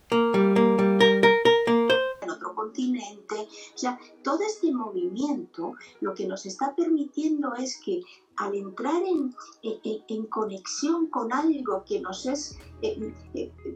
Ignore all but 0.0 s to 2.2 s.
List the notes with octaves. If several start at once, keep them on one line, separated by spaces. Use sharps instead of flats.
A#3
G3
A#3
G3
A#4
A#4
A#4
A#3
C5